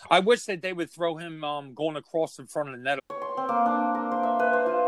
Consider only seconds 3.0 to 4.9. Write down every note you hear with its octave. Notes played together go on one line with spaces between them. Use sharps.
C#5
C6
C4
A#3
D4
A#4
C5
E5
B4
C5
F4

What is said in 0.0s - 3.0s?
I wish that they would throw him um going across in front of the net